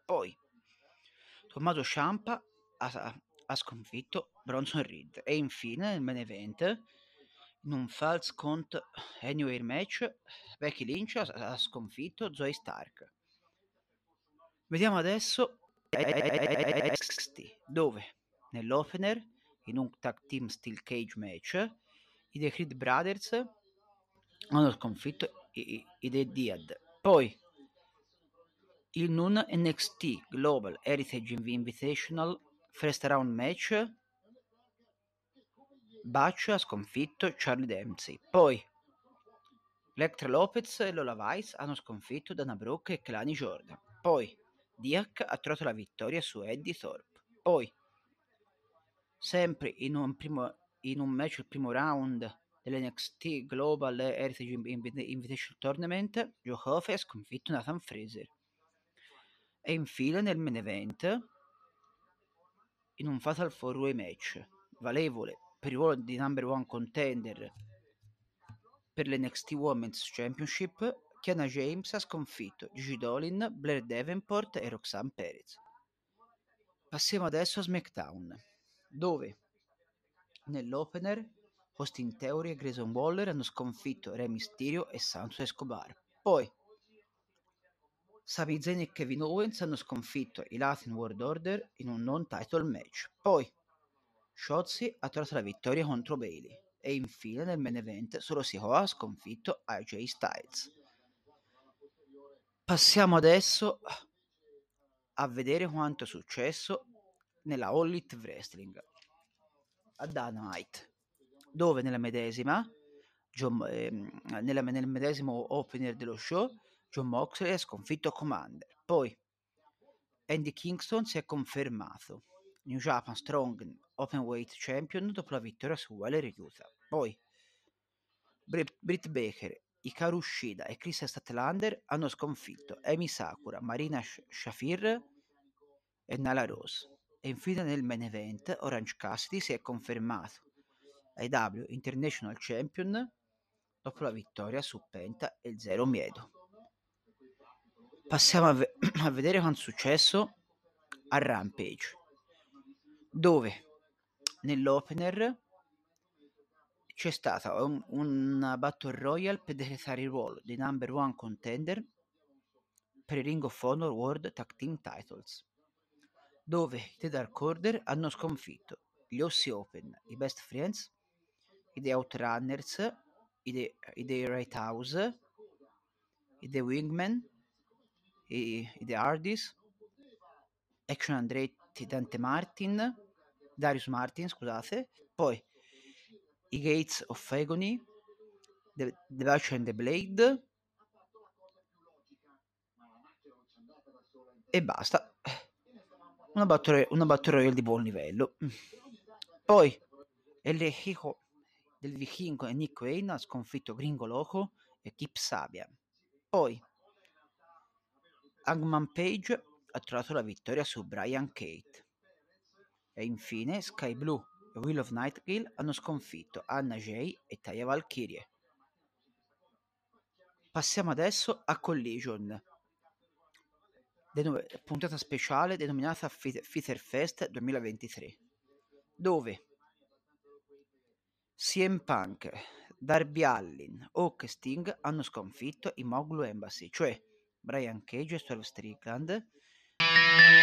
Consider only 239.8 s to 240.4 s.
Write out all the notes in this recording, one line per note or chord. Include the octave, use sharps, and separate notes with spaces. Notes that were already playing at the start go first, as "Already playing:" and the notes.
Already playing: E3
A#6
A6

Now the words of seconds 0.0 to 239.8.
Poi Tommaso Ciampa ha, ha sconfitto Bronson Reed. E infine nel main event in un false count anywhere match Becky Lynch ha, sconfitto Zoe Stark. Vediamo adesso NXT dove nell'opener in un tag team steel cage match, i The Creed Brothers hanno sconfitto i, i, i The Diad. Poi, in un NXT Global Heritage Invitational First Round Match, Butch ha sconfitto Charlie Dempsey. Poi, Electra Lopez e Lola Vice hanno sconfitto Dana Brooke e Kalani Jordan. Poi, Diak ha trovato la vittoria su Eddie Thorpe. Poi, sempre in un, primo, in un match il primo round dell'NXT Global Heritage Invitation Tournament, Joe Hofe ha sconfitto Nathan Fraser. E infine nel main event, in un Fatal 4-Way match, valevole per il ruolo di number one contender per l'NXT Women's Championship, Kiana James ha sconfitto Gigi Dolin, Blair Davenport e Roxanne Perez. Passiamo adesso a SmackDown dove nell'opener Austin Theory e Grayson Waller hanno sconfitto Re Mysterio e Santos Escobar. Poi Sami Zayn e Kevin Owens hanno sconfitto i Latin World Order in un non-title match. Poi Shotzi ha trovato la vittoria contro Bailey. E infine nel main event solo Sikoa ha sconfitto AJ Styles. Passiamo adesso a vedere quanto è successo nella All Elite Wrestling a Dynamite, dove nella medesima John, eh, nella, nel medesimo opener dello show John Moxley ha sconfitto Commander. Poi Andy Kingston si è confermato New Japan Strong Openweight Champion dopo la vittoria su Waller Utah. Poi Britt, Britt Baker, Hikaru Shida e Chris Statlander hanno sconfitto Amy Sakura, Marina Shafir e Nala Rose. E infine nel main event Orange Cassidy si è confermato AEW International Champion dopo la vittoria su Penta e Zero Miedo. Passiamo a, ve- a vedere quanto è successo a Rampage, dove nell'opener c'è stata un, una Battle Royale per decretare il ruolo di number one contender per il Ring of Honor World Tag Team Titles dove i The Dark Order hanno sconfitto gli Ossi Open, i Best Friends, i The Outrunners, i The, i The Right House, i The Wingmen, i, i The Hardys, Action Andretti, Dante Martin, Darius Martin, scusate, poi i Gates of Agony, The, the Butcher and the Blade e basta una batteria, una batteria di buon livello. Poi El Hijo del Vichingo e Nick Wayne ha sconfitto Gringo Loco e Kip Sabian. Poi Hangman Page ha trovato la vittoria su Brian Kate. E infine Sky Blue e Will of Nightgale hanno sconfitto Anna Jay e Taya Valkyrie. Passiamo adesso a Collision denov- puntata speciale denominata Fitter Fest 2023, dove CM Punk, Darby Allin, Hawk e Sting hanno sconfitto i Moglu Embassy, cioè Brian Cage e Swerve Strickland,